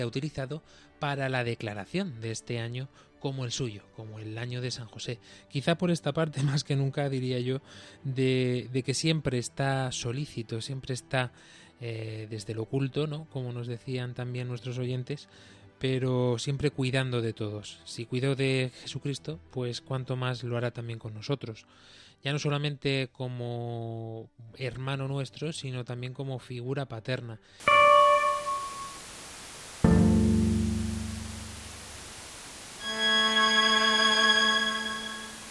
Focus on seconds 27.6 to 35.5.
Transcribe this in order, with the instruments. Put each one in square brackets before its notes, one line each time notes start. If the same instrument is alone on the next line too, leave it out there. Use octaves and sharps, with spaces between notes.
[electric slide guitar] D5 [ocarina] C#6
[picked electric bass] D2 G2 F3 A3
[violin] A3 G#6